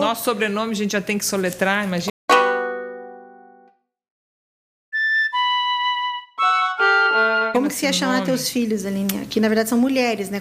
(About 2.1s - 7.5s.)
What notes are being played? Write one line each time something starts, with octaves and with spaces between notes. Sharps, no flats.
G3 B3 F#4
A6
B5
F#5 C#6 E6
G4 A4 F6
A3